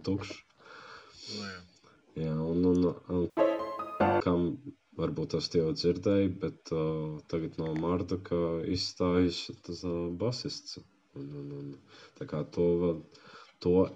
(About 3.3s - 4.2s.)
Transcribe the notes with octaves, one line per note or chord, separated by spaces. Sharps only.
E4 A4 C5 C#5 D#5 E5
C6
D#6
G1 F4 D5 F#5 A5 F6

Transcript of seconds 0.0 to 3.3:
tukšs. Nu, jā. Jā, un, un, un